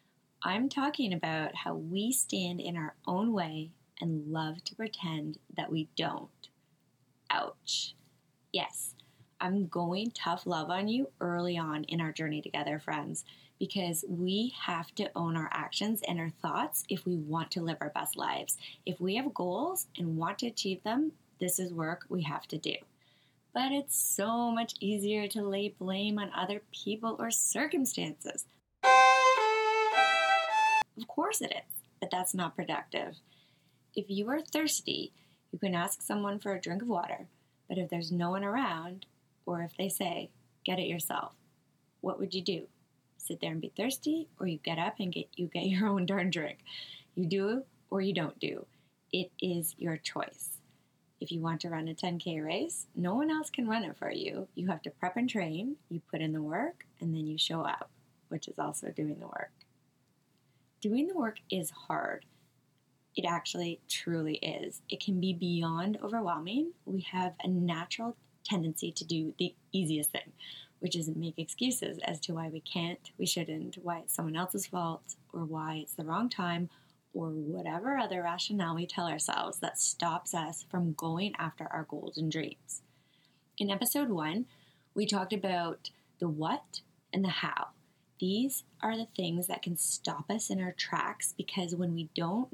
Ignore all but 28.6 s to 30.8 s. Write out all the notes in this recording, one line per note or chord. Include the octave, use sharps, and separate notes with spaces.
C5 G5
A4
E5 G5
A5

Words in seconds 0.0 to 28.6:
I'm talking about how we stand in our own way and love to pretend that we don't. Ouch. Yes, I'm going tough love on you early on in our journey together, friends because we have to own our actions and our thoughts if we want to live our best lives. If we have goals and want to achieve them, this is work we have to do. But it's so much easier to lay blame on other people or circumstances.